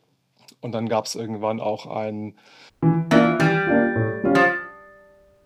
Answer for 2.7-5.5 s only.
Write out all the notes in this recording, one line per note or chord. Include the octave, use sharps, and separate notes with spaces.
E3
E3 A#3 D4 F4
E3 G3
A#3 D4 F4
A2
G3 C#4 F4
F3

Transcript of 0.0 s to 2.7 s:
Und dann gab es irgendwann auch ein